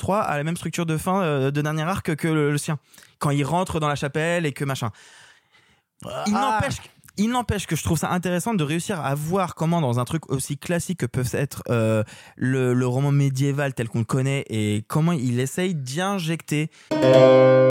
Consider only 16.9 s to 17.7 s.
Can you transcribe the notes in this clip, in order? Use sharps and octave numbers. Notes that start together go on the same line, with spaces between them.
D#4
C3
C3